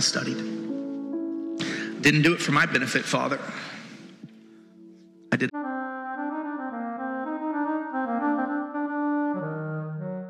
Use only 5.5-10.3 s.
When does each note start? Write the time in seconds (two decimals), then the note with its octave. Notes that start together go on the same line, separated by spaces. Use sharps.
5.54 D4
5.63 C4
6.17 D4
6.31 D#4
6.44 D4
6.58 C4
6.71 A#3
6.98 C4
7.25 D#4
7.39 D#4
7.52 D4
7.66 D#4
7.93 C4
8.06 A#3
8.20 D4
8.38 C4
8.47 D4
8.74 D4
8.87 D4
9.34 F#3
9.41 D#3
9.96 F#3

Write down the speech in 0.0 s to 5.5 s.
studied. Didn't do it for my benefit, Father. I did